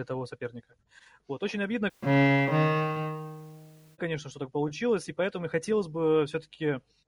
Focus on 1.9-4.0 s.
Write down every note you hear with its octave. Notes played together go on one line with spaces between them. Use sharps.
C#3
D#3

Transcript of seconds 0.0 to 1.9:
того соперника. Вот, очень обидно,